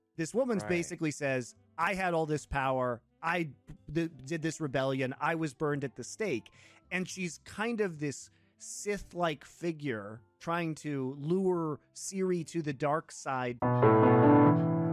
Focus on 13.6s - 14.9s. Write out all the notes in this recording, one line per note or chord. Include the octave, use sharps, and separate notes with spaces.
B2 B3
A2 A3
B2 B3
D3 D4
E3 E4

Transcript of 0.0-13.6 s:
this woman's Right. basically says, "I had all this power. I th- did this rebellion. I was burned at the stake." And she's kind of this Sith-like figure trying to lure Ciri to the dark side